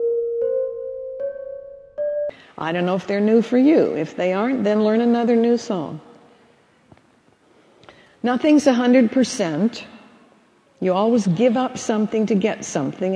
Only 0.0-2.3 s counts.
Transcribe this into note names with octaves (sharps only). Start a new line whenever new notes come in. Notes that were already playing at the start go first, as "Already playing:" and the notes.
Already playing: A#4
C5
C#5
D5